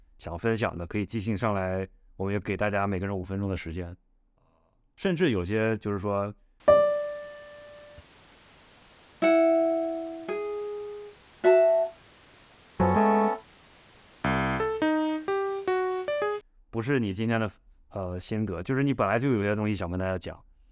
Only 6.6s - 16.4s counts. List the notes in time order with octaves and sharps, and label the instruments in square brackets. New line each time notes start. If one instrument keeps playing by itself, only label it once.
[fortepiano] D5
[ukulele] E4 F#5
G#4
F#4 E5 A5
[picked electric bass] F#2 F#3 [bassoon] F3 [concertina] B3 C#4 A4
[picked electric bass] G#3 [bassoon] A3
[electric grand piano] C2
A4
D#4
G4
F#4
D5
G#4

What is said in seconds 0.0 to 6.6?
想分享的，可以即兴上来，我们也给大家每个人五分钟的时间，甚至有些就是说，